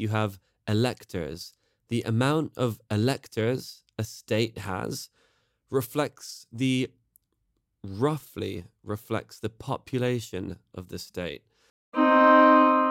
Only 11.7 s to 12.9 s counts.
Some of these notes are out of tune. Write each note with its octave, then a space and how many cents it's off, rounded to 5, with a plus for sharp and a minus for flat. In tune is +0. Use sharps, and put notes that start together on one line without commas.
C4 +0 D#4 -10